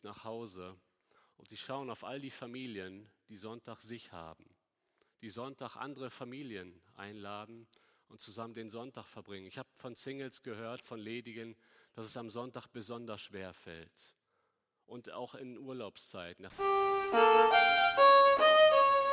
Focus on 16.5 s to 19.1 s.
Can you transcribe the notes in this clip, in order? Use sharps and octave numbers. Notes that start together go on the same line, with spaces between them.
G4
A#3 A4
F5 G5
C#5
D#5
C#5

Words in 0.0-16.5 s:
nach Hause und die schauen auf all die Familien, die Sonntag sich haben, die Sonntag andere Familien einladen und zusammen den Sonntag verbringen. Ich habe von Singles gehört, von Ledigen, dass es am Sonntag besonders schwer fällt. Und auch in Urlaubszeiten, da